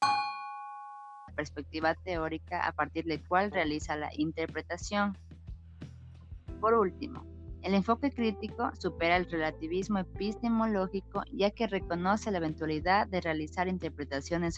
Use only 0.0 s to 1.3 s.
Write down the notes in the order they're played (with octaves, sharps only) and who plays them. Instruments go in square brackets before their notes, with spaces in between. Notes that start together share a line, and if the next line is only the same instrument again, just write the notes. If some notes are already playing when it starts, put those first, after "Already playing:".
[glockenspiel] G#5 C#6 F#6